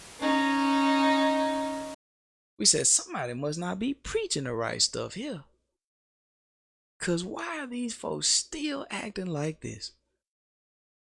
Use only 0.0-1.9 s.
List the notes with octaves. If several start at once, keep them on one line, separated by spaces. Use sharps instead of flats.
C#4 D#4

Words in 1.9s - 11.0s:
We said somebody must not be preaching the right stuff here. Cause why are these folks still acting like this?